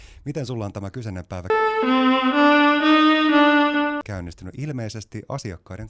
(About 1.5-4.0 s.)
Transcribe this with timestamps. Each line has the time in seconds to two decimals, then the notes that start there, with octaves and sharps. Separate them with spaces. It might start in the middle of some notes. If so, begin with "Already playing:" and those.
Already playing: A4
1.86 C4
2.34 D4
2.83 D#4
3.32 D4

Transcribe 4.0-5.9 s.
käynnistynyt? Ilmeisesti asiakkaiden